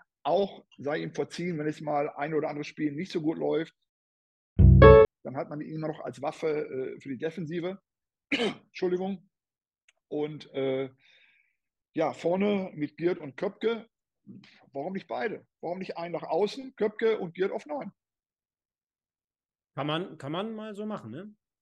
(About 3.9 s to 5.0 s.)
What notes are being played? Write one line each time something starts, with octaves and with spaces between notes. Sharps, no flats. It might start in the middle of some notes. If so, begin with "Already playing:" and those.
C2 F#2
A4 C#5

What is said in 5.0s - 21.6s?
dann hat man ihn immer noch als Waffe äh, für die Defensive. Entschuldigung. Und äh, ja, vorne mit Giert und Köpke warum nicht beide? Warum nicht einen nach außen, Köpke und Giert auf neun? Kann man, kann man mal so machen, ne?